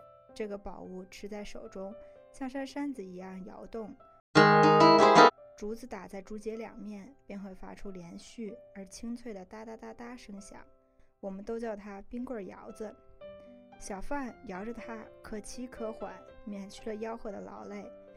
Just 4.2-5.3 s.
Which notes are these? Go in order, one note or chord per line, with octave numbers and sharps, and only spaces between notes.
D#3 G#3
D#4
E4
E4 G4 G#4 C5
A#3 B3 D#4 G4 A4 A#4